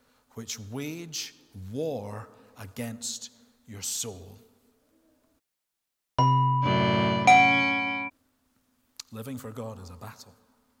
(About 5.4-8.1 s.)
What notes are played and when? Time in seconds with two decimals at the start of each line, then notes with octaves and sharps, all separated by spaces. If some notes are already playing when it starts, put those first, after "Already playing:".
6.19 C3 B5
6.63 F#2 A2 D5
7.27 C#4 F#5 D7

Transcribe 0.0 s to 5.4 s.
which wage war against your soul.